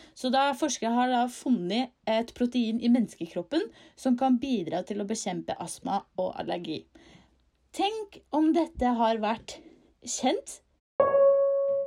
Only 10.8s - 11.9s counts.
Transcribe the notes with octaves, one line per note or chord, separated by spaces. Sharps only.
C#5